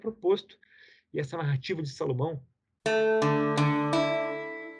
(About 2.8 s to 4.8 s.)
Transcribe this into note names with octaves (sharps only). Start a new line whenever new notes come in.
A3
D3
D3
E4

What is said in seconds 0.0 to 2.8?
proposto. E essa narrativa de Salomão